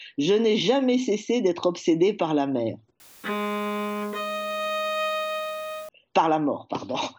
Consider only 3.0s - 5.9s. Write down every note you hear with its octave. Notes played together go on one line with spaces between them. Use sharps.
G#3
D#5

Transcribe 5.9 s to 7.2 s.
par la mort, pardon.